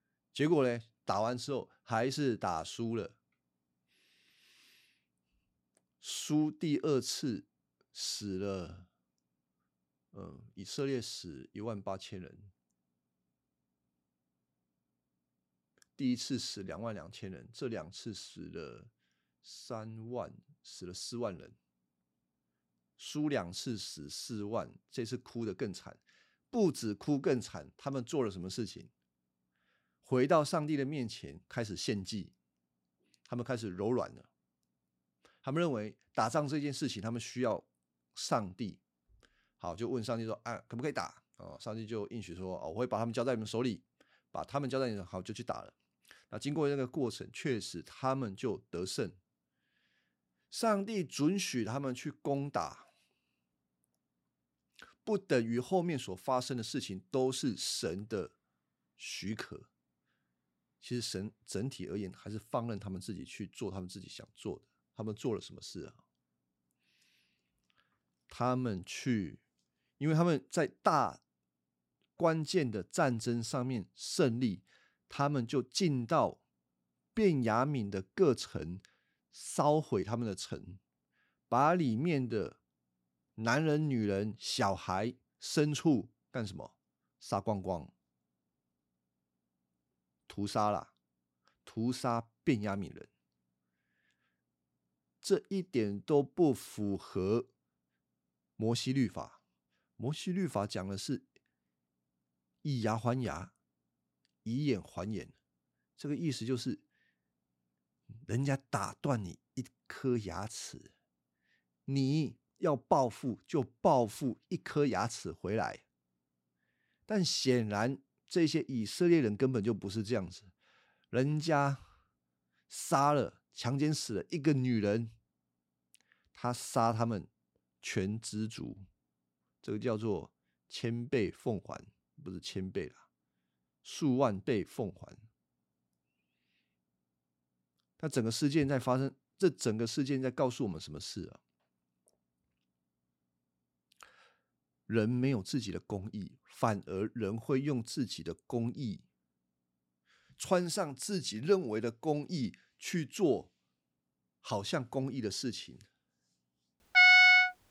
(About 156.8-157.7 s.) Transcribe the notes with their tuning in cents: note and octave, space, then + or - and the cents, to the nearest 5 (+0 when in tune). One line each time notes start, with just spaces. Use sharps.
F#5 -15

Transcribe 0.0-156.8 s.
结果呢，打完之后还是打输了，输第二次死了。嗯，以色列死一万八千人，第一次死两万两千人，这两次死了三万，死了四万人，输两次死四万，这次哭的更惨，不止哭更惨，他们做了什么事情？回到上帝的面前开始献祭，他们开始柔软了，他们认为打仗这件事情，他们需要上帝。好，就问上帝说：“啊，可不可以打？”哦，上帝就应许说：“哦，我会把他们交在你们手里，把他们交在你们好，就去打了。”那经过那个过程，确实他们就得胜。上帝准许他们去攻打，不等于后面所发生的事情都是神的许可。其实神整体而言，还是放任他们自己去做他们自己想做的。他们做了什么事啊？他们去。因为他们在大关键的战争上面胜利，他们就进到便雅敏的各城，烧毁他们的城，把里面的男人、女人、小孩、牲畜干什么？杀光光，屠杀了，屠杀便雅悯人，这一点都不符合摩西律法。摩西律法讲的是以牙还牙，以眼还眼，这个意思就是，人家打断你一颗牙齿，你要报复就报复一颗牙齿回来。但显然这些以色列人根本就不是这样子，人家杀了、强奸死了一个女人，他杀他们全知足。这个叫做千倍奉还，不是千倍啦，数万倍奉还。那整个事件在发生，这整个事件在告诉我们什么事啊？人没有自己的公义，反而人会用自己的公义，穿上自己认为的公义去做，好像公义的事情。